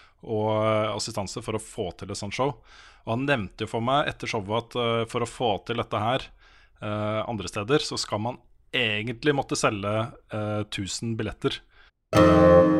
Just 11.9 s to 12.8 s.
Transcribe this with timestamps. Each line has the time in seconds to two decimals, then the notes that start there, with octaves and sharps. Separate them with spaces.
12.13 F2 D#3 E5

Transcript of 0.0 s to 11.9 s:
og eh, assistanse for å få til et sånt show. Og han nevnte jo for meg etter showet at eh, for å få til dette her, eh, andre steder, så skal man egentlig måtte selge eh, 1000 billetter.